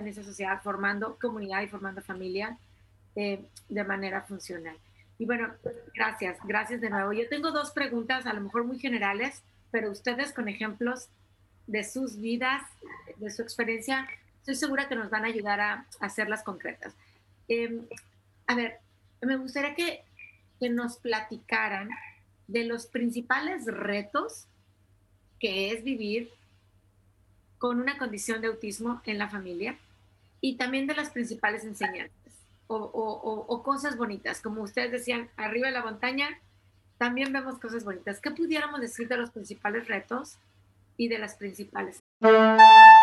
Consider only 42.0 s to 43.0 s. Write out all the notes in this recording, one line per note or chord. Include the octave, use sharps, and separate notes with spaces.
A3
A5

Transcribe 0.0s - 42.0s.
en esa sociedad, formando comunidad y formando familia eh, de manera funcional. Y bueno, gracias, gracias de nuevo. Yo tengo dos preguntas, a lo mejor muy generales, pero ustedes con ejemplos de sus vidas, de su experiencia, estoy segura que nos van a ayudar a, hacerlas concretas. Em, a ver, me gustaría que, que nos platicaran de los principales retos que es vivir con una condición de autismo en la familia y también de las principales enseñanzas o, cosas bonitas. Como ustedes decían, arriba de la montaña también vemos cosas bonitas. ¿Qué pudiéramos decir de los principales retos y de las principales